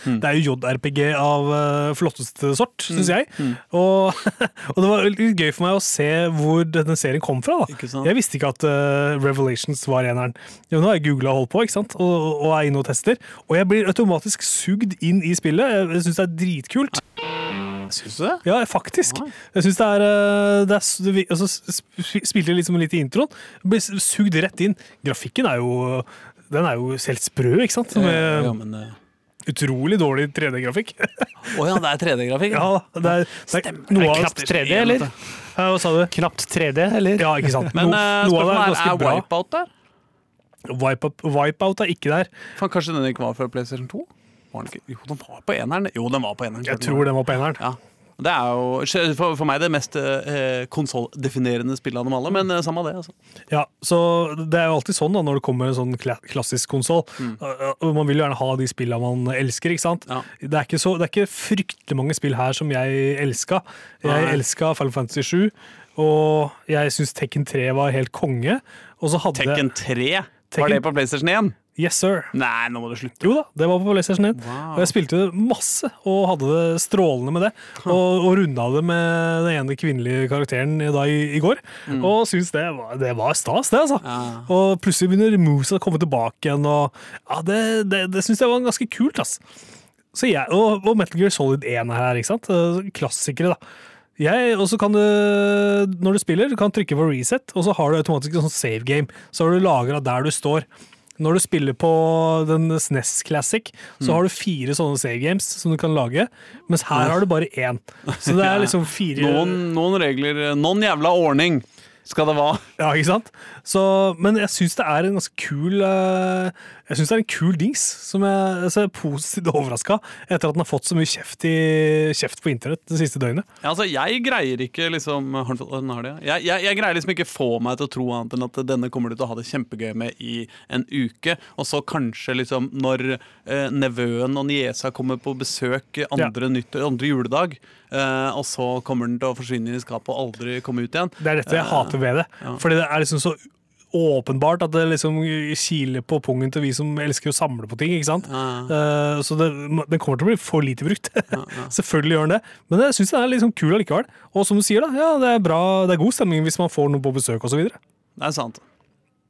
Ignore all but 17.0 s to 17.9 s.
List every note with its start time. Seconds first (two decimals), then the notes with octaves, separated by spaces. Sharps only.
17.18 E3 A#4
17.50 G2